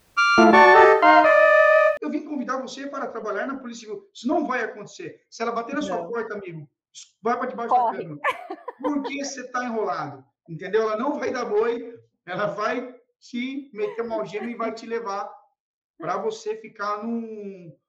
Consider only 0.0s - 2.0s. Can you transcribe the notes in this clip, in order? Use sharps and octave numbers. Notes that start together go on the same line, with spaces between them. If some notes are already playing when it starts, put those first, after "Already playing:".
D6 F6
A3 E4 F4
F#4 D5 A5 C#6
G4 A4 D#5
D#4 F5 C6
D5 D#5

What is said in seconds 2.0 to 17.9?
Eu vim convidar você para trabalhar na Polícia Civil. Isso não vai acontecer. Se ela bater na sua não. porta, amigo, vai para debaixo Corre. da cama. Por que você está enrolado? Entendeu? Ela não vai dar boi, ela vai te meter uma algema e vai te levar para você ficar num,